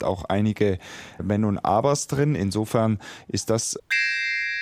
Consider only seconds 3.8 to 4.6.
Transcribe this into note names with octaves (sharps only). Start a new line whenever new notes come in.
G6 G#6 A#6 C7 D7 E7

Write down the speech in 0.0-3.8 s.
auch einige Wenn und Abers drin. Insofern ist das